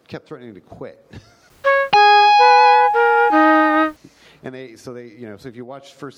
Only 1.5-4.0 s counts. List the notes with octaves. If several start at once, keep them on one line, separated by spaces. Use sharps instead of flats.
C#5
G#4 G#5
B4
A#4
D#4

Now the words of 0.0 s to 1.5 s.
kept threatening to quit.